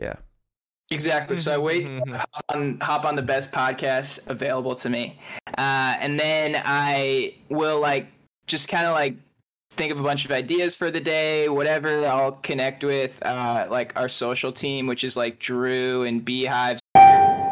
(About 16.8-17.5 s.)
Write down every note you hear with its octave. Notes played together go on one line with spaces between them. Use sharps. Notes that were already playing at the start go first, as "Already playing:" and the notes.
G5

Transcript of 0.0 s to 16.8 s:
Yeah. Exactly. So I wake hop on hop on the best podcast available to me, uh, and then I will like just kind of like think of a bunch of ideas for the day, whatever. I'll connect with uh, like our social team, which is like Drew and Beehive.